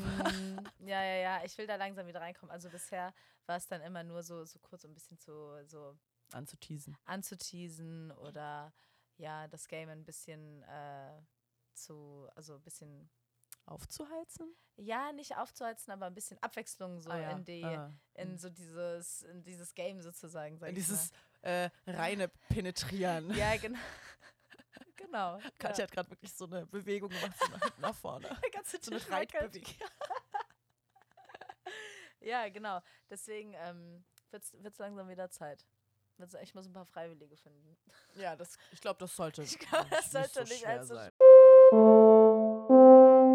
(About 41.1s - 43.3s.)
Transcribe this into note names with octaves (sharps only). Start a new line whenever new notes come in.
C5
A3
C4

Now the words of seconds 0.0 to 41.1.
Mm, Ja, ja, ja. Ich will da langsam wieder reinkommen. Also bisher war es dann immer nur so, so kurz, um ein bisschen zu so Anzuteasen. anzuteasen oder ja, das Game ein bisschen äh, zu, also ein bisschen, Aufzuheizen? ja, nicht aufzuheizen, aber ein bisschen Abwechslung so Ah, ja. in die, Ah. in so dieses, in dieses Game sozusagen, sag ich Dieses äh, reine Penetrieren. Ja, genau. genau. Katja ja. hat gerade wirklich so eine Bewegung gemacht, so nach nach vorne. Ganze So eine. Reitbewegung. Ja, genau. Deswegen ähm, wird es langsam wieder Zeit. Wird's- Ich muss ein paar Freiwillige finden. Ja, das, ich glaube, das sollte Ich glaube, das sollte so nicht schwer allzu sein.